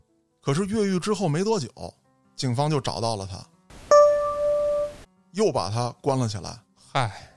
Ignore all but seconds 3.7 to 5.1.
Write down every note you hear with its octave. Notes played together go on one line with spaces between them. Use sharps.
D5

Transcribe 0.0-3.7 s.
可是越狱之后没多久，警方就找到了他，